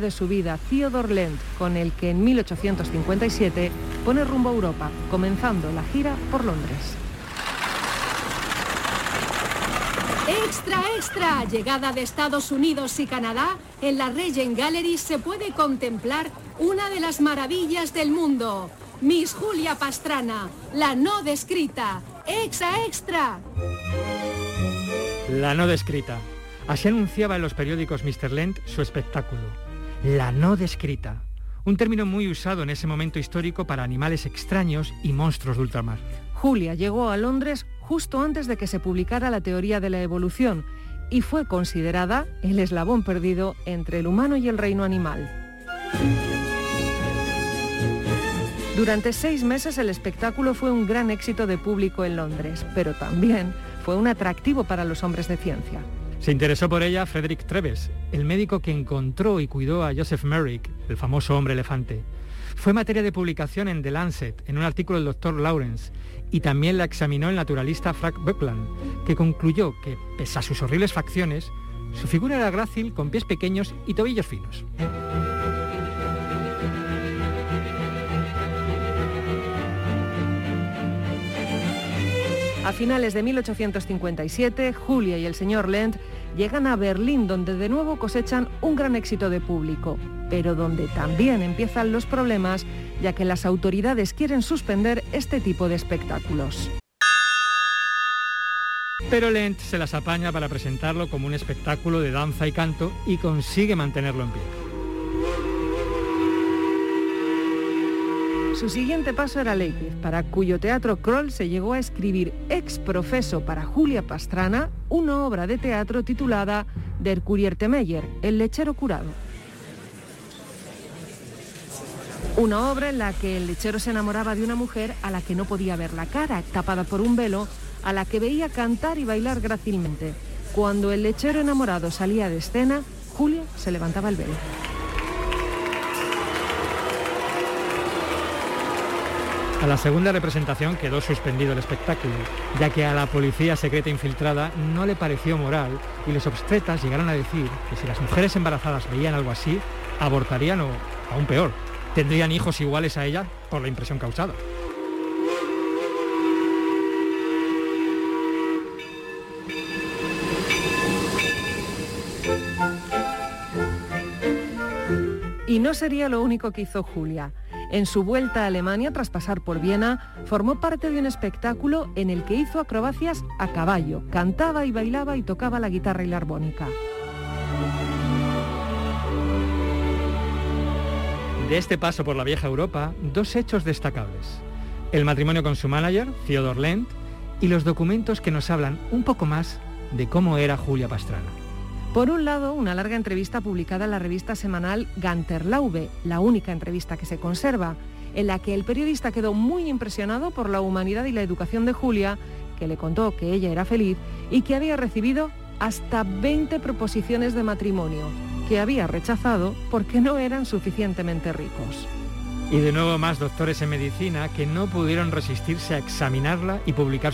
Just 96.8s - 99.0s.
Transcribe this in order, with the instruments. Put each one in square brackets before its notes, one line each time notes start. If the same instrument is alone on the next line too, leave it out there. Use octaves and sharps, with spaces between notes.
[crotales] D#6 F#6 G#6 A6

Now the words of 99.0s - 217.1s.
Pero Lent se las apaña para presentarlo como un espectáculo de danza y canto y consigue mantenerlo en pie. Su siguiente paso era Leipzig, para cuyo teatro Kroll se llegó a escribir ex profeso para Julia Pastrana una obra de teatro titulada Der Kurierte Meyer, El lechero curado. Una obra en la que el lechero se enamoraba de una mujer a la que no podía ver la cara, tapada por un velo, a la que veía cantar y bailar grácilmente. Cuando el lechero enamorado salía de escena, Julia se levantaba el velo. A la segunda representación quedó suspendido el espectáculo, ya que a la policía secreta infiltrada no le pareció moral y los obstetras llegaron a decir que si las mujeres embarazadas veían algo así, abortarían o, aún peor, tendrían hijos iguales a ella por la impresión causada. Y no sería lo único que hizo Julia. En su vuelta a Alemania, tras pasar por Viena, formó parte de un espectáculo en el que hizo acrobacias a caballo, cantaba y bailaba y tocaba la guitarra y la armónica. De este paso por la vieja Europa, dos hechos destacables. El matrimonio con su manager, Theodor Lent, y los documentos que nos hablan un poco más de cómo era Julia Pastrana. Por un lado, una larga entrevista publicada en la revista semanal Ganterlaube, la única entrevista que se conserva, en la que el periodista quedó muy impresionado por la humanidad y la educación de Julia, que le contó que ella era feliz y que había recibido hasta 20 proposiciones de matrimonio, que había rechazado porque no eran suficientemente ricos. Y de nuevo más doctores en medicina que no pudieron resistirse a examinarla y publicar